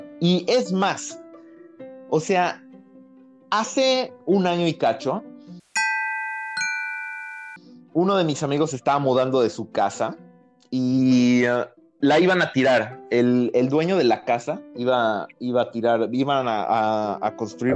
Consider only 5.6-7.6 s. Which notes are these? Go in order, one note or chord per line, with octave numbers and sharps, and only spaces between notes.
A5 G6 B6 D#7
F#6 D7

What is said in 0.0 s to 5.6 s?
Y es más, o sea, hace un año y cacho,